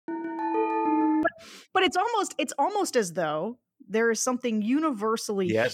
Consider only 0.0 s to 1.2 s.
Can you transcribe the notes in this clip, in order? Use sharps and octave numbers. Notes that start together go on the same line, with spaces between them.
E4
E4
A5
A4
A5
D#4
D#4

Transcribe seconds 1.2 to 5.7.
But, but, it's almost it's almost as though there is something universally yes.